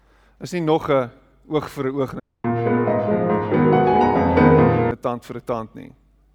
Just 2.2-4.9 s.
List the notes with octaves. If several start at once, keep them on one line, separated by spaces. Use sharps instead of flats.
A#2
G#3 B3
G#2 D#5
F3 G#3
G#2
D#3 F#3 B3
B2 F#5
G#5
G#3 B3
A#5
F2
D#3 G#3 B3
A#2